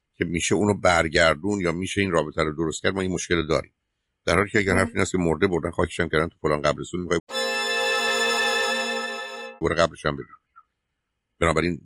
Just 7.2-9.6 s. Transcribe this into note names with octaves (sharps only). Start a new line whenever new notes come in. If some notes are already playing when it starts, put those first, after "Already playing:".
A#3 G#4 C5 E6 A6